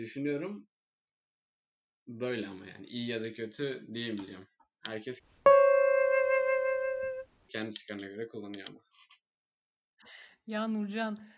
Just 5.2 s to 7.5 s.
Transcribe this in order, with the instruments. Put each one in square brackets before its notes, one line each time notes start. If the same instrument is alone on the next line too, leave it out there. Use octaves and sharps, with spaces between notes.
[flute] C5 [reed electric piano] C#5